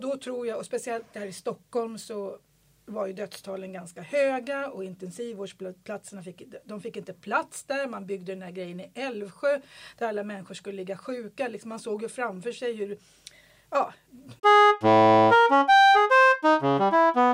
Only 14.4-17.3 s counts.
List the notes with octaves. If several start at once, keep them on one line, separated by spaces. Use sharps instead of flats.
G#4
A2
A#4
C#4
G5
G#4
C5
D#4
C#3
G3
E4
B3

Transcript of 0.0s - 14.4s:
då tror jag, och speciellt här i Stockholm så var ju dödstalen ganska höga och intensivvårdsplatserna fick, de fick inte plats där. Man byggde den här grejen i Älvsjö där alla människor skulle ligga sjuka. Liksom man såg ju framför sig hur ja,